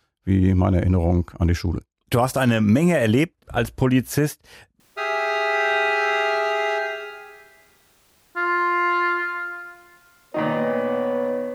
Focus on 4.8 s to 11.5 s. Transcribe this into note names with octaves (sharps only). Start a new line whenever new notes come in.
G4 G#4 E5 D#6 F6
F4
A#2 D#3 B3 D#4 B4 C#5